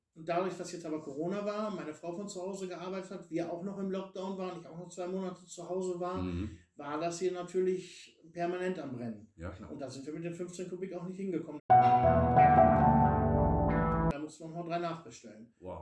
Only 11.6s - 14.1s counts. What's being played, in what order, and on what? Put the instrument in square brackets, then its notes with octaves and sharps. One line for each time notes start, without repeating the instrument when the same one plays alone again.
[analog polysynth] B2 [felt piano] F#5
[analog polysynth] E2 [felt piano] E5
[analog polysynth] D3 [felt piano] F#5
[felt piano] E5 G5
[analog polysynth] D2
[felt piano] F#5 A5
[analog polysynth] G2
A1
E3